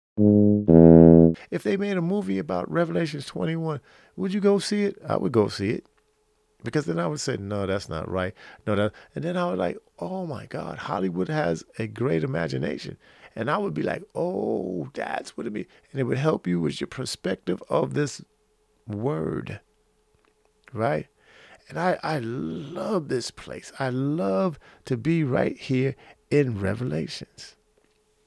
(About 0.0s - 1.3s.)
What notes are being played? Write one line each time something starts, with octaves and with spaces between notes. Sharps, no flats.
G#2
E2